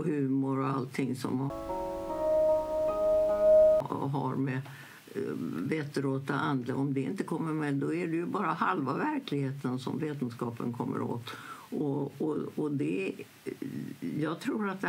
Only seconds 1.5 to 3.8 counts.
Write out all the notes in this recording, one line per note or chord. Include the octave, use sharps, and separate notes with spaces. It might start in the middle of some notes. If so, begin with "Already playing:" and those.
Already playing: C#4 E4 C#5 E5
F#3
D#4
D#4
G#3 D#5
G#3